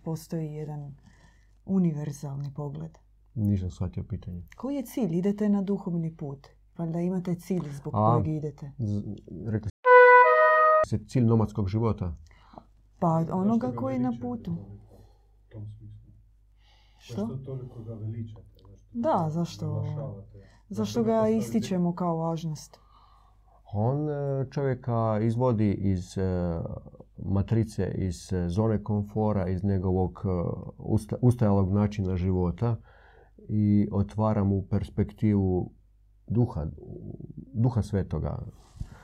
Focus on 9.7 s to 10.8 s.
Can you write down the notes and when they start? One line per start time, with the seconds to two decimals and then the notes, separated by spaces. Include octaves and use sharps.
9.86 B4
10.25 D#5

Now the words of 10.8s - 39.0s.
ste cilj nomadskog života? Pa onoga koji je na putu. Što? Zašto toliko ga veličate? Da, zašto? Zašto ga ističemo kao važnost? On e, čovjeka izvodi iz e, matrice, iz e, zone komfora, iz njegovog ustajalog načina života i otvara mu perspektivu duha, duha svetoga.